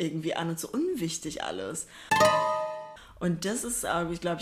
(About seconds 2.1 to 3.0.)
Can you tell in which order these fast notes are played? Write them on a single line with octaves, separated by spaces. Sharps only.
A5 C6 D#5 B5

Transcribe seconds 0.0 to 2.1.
irgendwie an und so unwichtig alles.